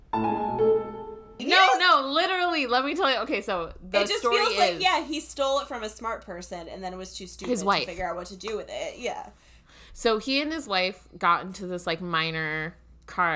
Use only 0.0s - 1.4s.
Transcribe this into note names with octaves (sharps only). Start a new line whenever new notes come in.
A2 A5
G#5
G#3
B2
A4
G#3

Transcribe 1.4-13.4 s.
genius? no, no, literally, let me tell you. Okay, so the it just story feels is like yeah, he stole it from a smart person and then was too stupid His wife. to figure out what to do with it. Yeah. so he and his wife got into this like minor car